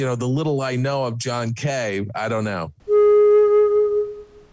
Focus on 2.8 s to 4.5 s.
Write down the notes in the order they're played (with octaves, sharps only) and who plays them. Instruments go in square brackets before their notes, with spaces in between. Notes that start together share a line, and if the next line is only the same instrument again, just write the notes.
[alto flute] G#4